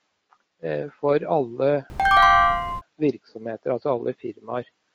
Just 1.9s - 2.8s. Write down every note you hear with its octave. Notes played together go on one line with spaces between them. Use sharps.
G5
G6
D6
F5
C6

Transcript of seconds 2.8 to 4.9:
virksomheter, altså alle firmaer.